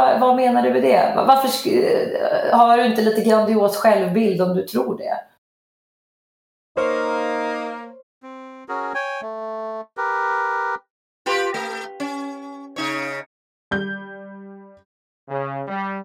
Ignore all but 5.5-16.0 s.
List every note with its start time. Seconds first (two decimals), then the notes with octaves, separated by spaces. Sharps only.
6.77 A#3 D#4 C5 C#5 F6
8.23 C4
8.69 C#4 F#4 G#4 A#4
8.94 C#5 G5 G#5
9.22 A3
9.97 G4 A#4 B4
11.26 F4 G4 B4
11.54 A3
12.00 C#4
12.76 C#3 D#4 C#5
13.71 G3 G6
15.29 C#3
15.68 G3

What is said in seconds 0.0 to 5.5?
vad, menar du med det? Varför sk- har du inte lite grandios självbild om du tror det?